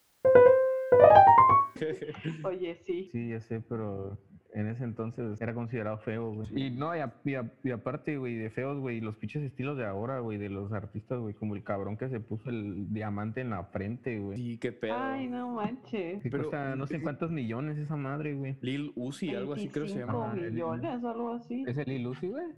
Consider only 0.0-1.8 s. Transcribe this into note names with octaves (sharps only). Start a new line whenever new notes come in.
C5
B4
C5
B4
D5
D#5
G#5
G5
A#5
C6
C#6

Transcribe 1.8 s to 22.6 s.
Oye, sí. Sí, ya sé, pero en ese entonces era considerado feo, güey. Y no, y, a- y a- y aparte, güey, de feos, güey, los pinches estilos de ahora, güey, de los artistas, güey, como el cabrón que se puso el diamante en la frente, güey. Sí, qué pedo. Ay, no manches. Que pero- cuesta no sé cuántos millones esa madre, güey. Lil Uzi, algo así creo que se 25 llama. Millones algo así. ¿Es el Lil Uzi, güey?